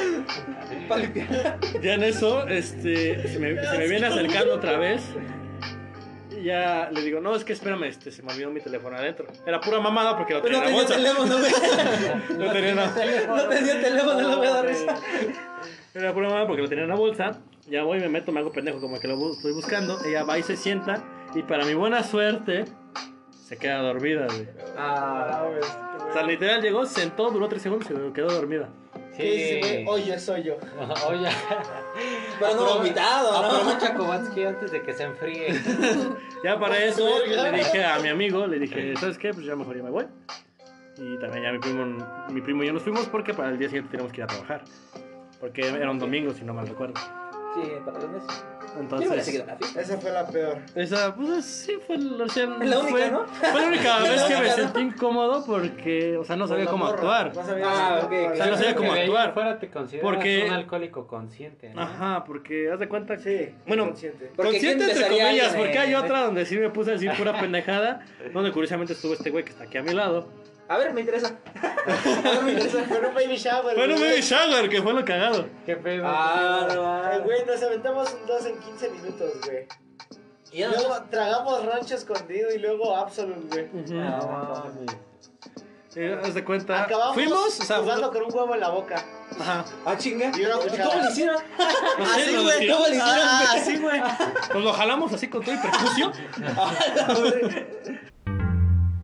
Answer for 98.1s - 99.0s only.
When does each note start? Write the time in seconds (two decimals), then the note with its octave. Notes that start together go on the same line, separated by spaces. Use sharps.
98.27 G2
98.40 F2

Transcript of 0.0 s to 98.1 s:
Ya en eso, este, se me, se me viene acercando otra vez. Ya le digo, no, es que espérame, este, se me olvidó mi teléfono adentro. Era pura mamada porque lo Pues tenía no en la tenía bolsa. teléfono, güey. No tenía nada. No tenía teléfono, no me da risa. Era pura mamada porque lo tenía en la bolsa. Ya voy, me meto, me hago pendejo como que lo estoy buscando. Ella va y se sienta. Y para mi buena suerte, se queda dormida, güey. Ah, O sea, literal llegó, sentó, duró tres segundos y se quedó dormida. ¿Qué dice, güey? Sí. Oye, soy yo. Oye. pero no vomitado, ¿no? Aprovecha Kovatsky antes de que se enfríe. Ya para eso le dije a mi amigo, le dije, ¿sabes qué? Pues ya mejor ya me voy. Y también ya mi primo, mi primo y yo nos fuimos porque para el día siguiente teníamos que ir a trabajar. Porque era un domingo, si no mal recuerdo. Sí. Yo hubiera Entonces, seguido la fiesta. Esa fue la peor. esa, pues sí, fue, o sea, La única, fue, ¿no? fue la única vez que me sentí incómodo porque, o sea, no sabía cómo actuar. No sabía Ah, cómo ok. actuar. O sea, no sabía cómo actuar. Fuera te consideras Porque- un alcohólico consciente, ¿no? Ajá, porque haz de cuenta que. Sí, Bueno, consciente. Porque consciente ¿quién entre comillas, porque hay en- otra donde sí me puse a decir pura pendejada. Donde curiosamente estuvo este güey que está aquí a mi lado. A ver, me interesa. A ver, me interesa. Fue un baby shower. Bueno, güey. baby shower, que fue lo cagado. ¿Qué pedo? Ah, no, Eh, ah. Güey, nos aventamos un 2 en 15 minutos, güey. Y ya Luego tragamos rancho escondido y luego Absolute, güey. Ah, mames. Eh, haz de cuenta. Acabamos Fuimos, o sea, jugando con un huevo en la boca. Ajá. Ah, chinga. Y una. ¿Cómo le hicieron? Así, lo güey. ¿Cómo le hicieron? Ah, güey? así, güey. Pues lo jalamos así con todo y percusión. No